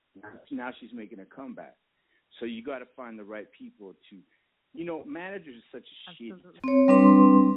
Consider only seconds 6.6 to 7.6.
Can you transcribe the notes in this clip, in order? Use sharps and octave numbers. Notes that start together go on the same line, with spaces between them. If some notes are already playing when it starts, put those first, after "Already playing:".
C4 C#5
G3 C4 D4 B4 C6